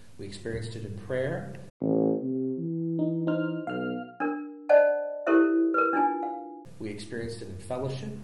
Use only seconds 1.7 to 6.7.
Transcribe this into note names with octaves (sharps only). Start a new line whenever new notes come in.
A1
C3
E3
D#4
D#4 C5 F6
B1 F5 F6
D4 A#4
C5 D5 D#5 F#5 A5
E4 G4 A4 A#4 C5 E5
A#4 B4
D4 D#4 F4 G#5
F5